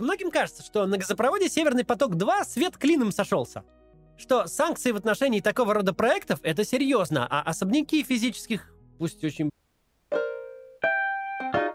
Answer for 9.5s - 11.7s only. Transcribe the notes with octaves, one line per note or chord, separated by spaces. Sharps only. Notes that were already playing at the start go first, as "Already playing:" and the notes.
A#4 C5 D5
E5 G5
C4
D#4 F4 F#4 G#4 D5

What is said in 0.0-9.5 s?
многим кажется, что на газопроводе «Северный поток-2» свет клином сошелся. Что санкции в отношении такого рода проектов– это серьезно, а особняки физических, пусть очень